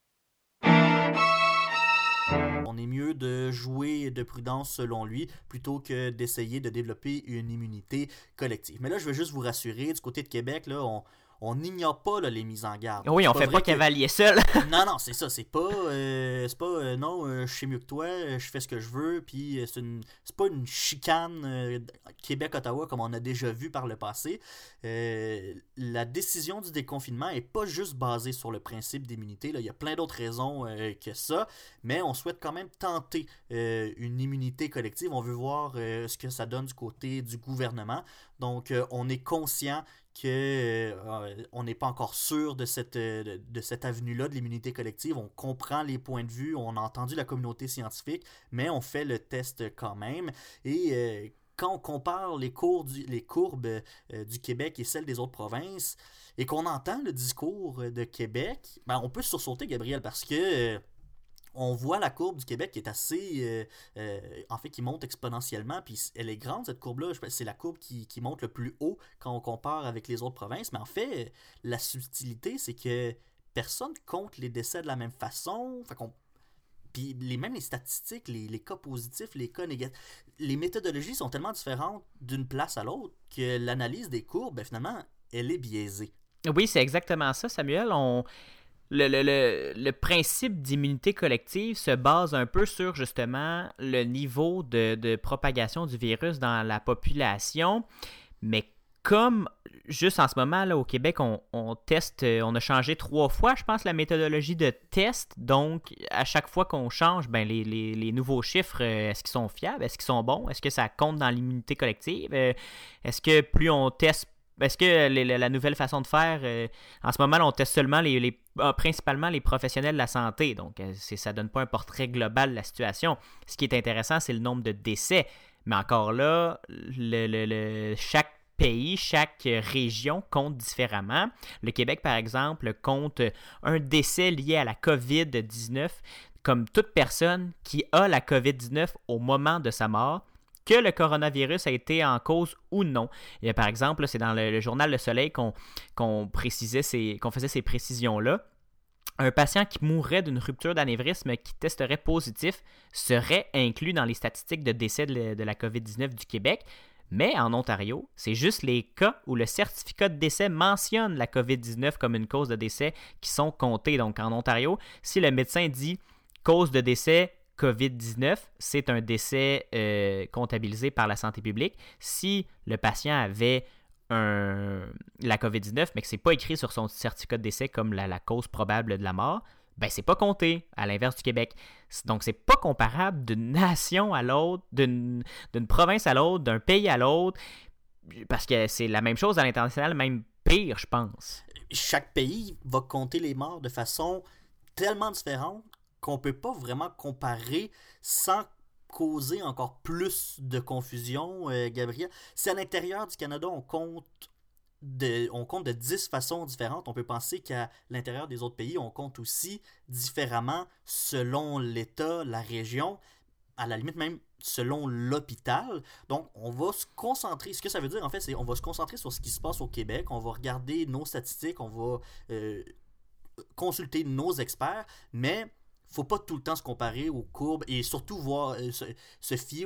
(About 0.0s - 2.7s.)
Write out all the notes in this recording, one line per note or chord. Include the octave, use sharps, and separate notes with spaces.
E3 A#3 D4 A#4
E5 C#6 E6
A#5 E6
E2 D3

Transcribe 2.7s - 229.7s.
On est mieux de jouer de prudence selon lui plutôt que d'essayer de développer une immunité collective. Mais là, je veux juste vous rassurer, du côté de Québec, là, on, on n'ignore pas les mises en garde. Oui, on fait pas cavalier seul. non, non, c'est ça. C'est pas, euh, c'est pas euh, non, euh, je sais mieux que toi, je fais ce que je veux, puis c'est, une, pas une chicane Québec-Ottawa comme on a déjà vu par le passé. la décision du déconfinement est pas juste basée sur le principe d'immunité. Il y a plein d'autres raisons que ça, mais on souhaite quand même tenter une immunité collective. On veut voir ce que ça donne du côté du gouvernement. Donc, on est conscient qu'on euh, n'est pas encore sûr de cette, euh, de, cette avenue-là de l'immunité collective. On comprend les points de vue, on a entendu la communauté scientifique, mais on fait le test quand même. Et euh, quand on compare les courbes du Québec et celles des autres provinces, et qu'on entend le discours de Québec, ben on peut sursauter, Gabriel, parce que on voit la courbe du Québec qui est assez. Euh, euh, en fait, qui monte exponentiellement. Puis elle est grande, cette courbe-là. C'est la courbe qui, monte le plus haut quand on compare avec les autres provinces. Mais en fait, la subtilité, c'est que personne compte les décès de la même façon. Puis les, même les statistiques, les, cas positifs, les cas négatifs, les méthodologies sont tellement différentes d'une place à l'autre que l'analyse des courbes, ben, finalement, elle est biaisée. Oui, c'est exactement ça, Samuel. Le, le, principe d'immunité collective se base un peu sur justement le niveau de, propagation du virus dans la population. Mais comme juste en ce moment, là, au Québec, on, teste, on a changé trois fois, je pense, la méthodologie de test. Donc, à chaque fois qu'on change, ben, les, les, nouveaux chiffres, euh, est-ce qu'ils sont fiables? Est-ce qu'ils sont bons? Est-ce que ça compte dans l'immunité collective? Euh, est-ce que plus on teste est-ce que la nouvelle façon de faire, euh, en ce moment, on teste seulement les, ah, principalement les professionnels de la santé, donc euh, ça donne pas un portrait global de la situation. Ce qui est intéressant, c'est le nombre de décès. Mais encore là, chaque pays, chaque région compte différemment. Le Québec, par exemple, compte un décès lié à la COVID-19 comme toute personne qui a la COVID-19 au moment de sa mort que le coronavirus a été en cause ou non. Et, par exemple, c'est dans le, journal Le Soleil qu'on précisait qu'on faisait ces précisions-là. Un patient qui mourrait d'une rupture d'anévrisme qui testerait positif serait inclus dans les statistiques de décès de la COVID-19 du Québec. Mais en Ontario, c'est juste les cas où le certificat de décès mentionne la COVID-19 comme une cause de décès qui sont comptés. Donc en Ontario, si le médecin dit cause de décès COVID-19, c'est un décès euh, comptabilisé par la santé publique. Si le patient avait la COVID-19, mais que ce n'est pas écrit sur son certificat de décès comme la, cause probable de la mort, ben c'est pas compté, à l'inverse du Québec. Donc c'est pas comparable d'une nation à l'autre, d'une province à l'autre, d'un pays à l'autre, parce que c'est la même chose à l'international, même pire, je pense. Chaque pays va compter les morts de façon tellement différente qu'on peut pas vraiment comparer sans causer encore plus de confusion, euh, Gabriel. Si à l'intérieur du Canada, on compte de, on compte de 10 façons différentes, on peut penser qu'à l'intérieur des autres pays, on compte aussi différemment selon l'État, la région, à la limite même selon l'hôpital. Donc, on va se concentrer. Ce que ça veut dire, en fait, c'est on va se concentrer sur ce qui se passe au Québec. On va regarder nos statistiques, on va euh, consulter nos experts, mais faut pas tout le temps se comparer aux courbes et surtout voir euh, se, fier